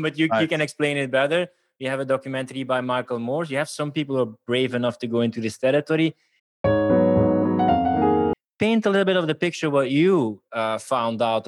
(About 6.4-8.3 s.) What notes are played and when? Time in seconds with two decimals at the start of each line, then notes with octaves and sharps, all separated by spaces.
6.64 G#2 C#5
6.90 F#3 B3
7.16 G#2
7.42 F#3 B3
7.59 F#5
7.68 F2 F5
7.85 F#5
7.93 D#3 A#3
8.02 G#4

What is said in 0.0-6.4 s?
but you, right. you can explain it better. We have a documentary by Michael Moore. You have some people who are brave enough to go into this territory.